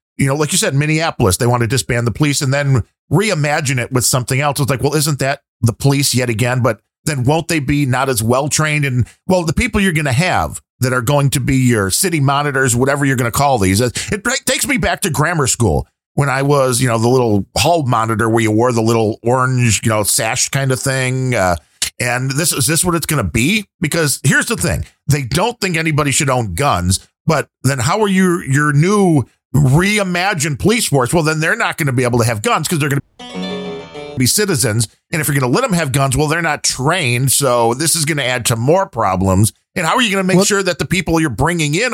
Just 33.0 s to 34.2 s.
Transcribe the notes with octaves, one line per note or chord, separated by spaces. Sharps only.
B3
F#2 C#5
D5
C#3
E2
E2
D3